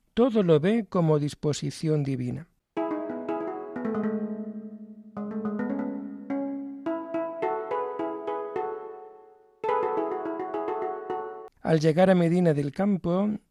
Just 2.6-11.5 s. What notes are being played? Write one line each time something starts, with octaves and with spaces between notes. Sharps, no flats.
E4 G#4
D#4
B3
E4 G#4
E4
F#4
B3
A3
G#3
A3
G#3
A3
G#3
B3
C#4
B3
C#4
E4
E4
F#4 A4
G#4 B4
E4 G#4
G#4 B4
F#4 A4
A4
G#4 B4
F#4 A4
E4 G#4
F#4
E4
F#4
E4 G#4
F#4 A4
F#4
F#4 A4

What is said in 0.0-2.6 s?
Todo lo ve como disposición divina.